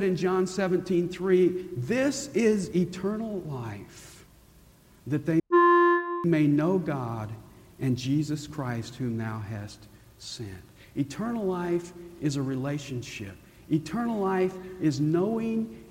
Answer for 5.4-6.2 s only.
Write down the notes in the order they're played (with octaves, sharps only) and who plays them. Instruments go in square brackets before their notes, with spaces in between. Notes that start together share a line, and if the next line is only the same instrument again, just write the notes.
[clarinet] F4